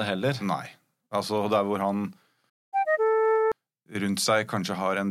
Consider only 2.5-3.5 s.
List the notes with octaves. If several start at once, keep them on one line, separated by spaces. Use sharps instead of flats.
G5
D#5
A4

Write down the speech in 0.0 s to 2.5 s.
det heller. Nei. Altså Der hvor han